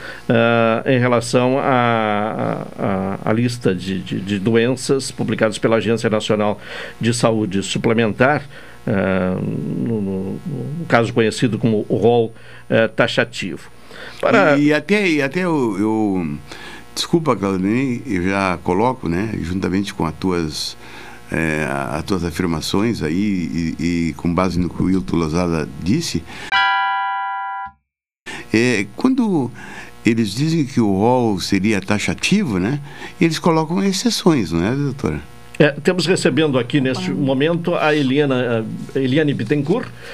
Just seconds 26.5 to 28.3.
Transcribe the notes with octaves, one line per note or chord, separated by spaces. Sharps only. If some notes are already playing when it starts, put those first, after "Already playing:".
G5 B5 F6 G#6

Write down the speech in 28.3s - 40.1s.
é, quando eles dizem que o rol seria taxativo, né, eles colocam exceções, não é, doutora? É, temos recebendo aqui neste momento a Eliana, a Eliane Bittencourt,